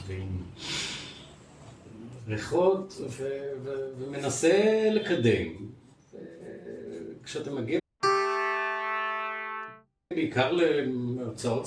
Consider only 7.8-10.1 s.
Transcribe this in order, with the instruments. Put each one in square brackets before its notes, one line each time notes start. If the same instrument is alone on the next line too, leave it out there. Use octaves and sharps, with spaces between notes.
[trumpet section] A3 [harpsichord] G4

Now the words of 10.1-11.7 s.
בעיקר להוצאות